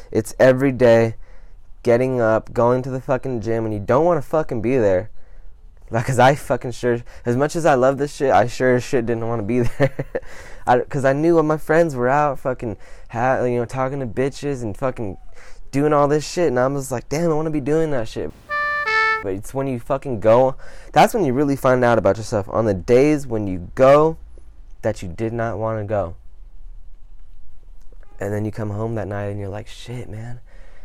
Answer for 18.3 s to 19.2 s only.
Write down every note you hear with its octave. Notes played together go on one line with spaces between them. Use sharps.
D5
A4